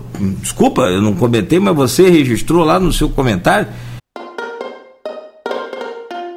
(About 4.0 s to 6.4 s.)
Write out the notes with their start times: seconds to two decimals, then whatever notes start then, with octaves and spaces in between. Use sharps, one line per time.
4.16 F4
4.38 A#4
4.61 C5
5.05 D#5
5.46 A#4
5.51 C5
5.73 C5
5.81 A#4
6.11 F4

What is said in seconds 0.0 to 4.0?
desculpa, eu não comentei, mas você registrou lá no seu comentário.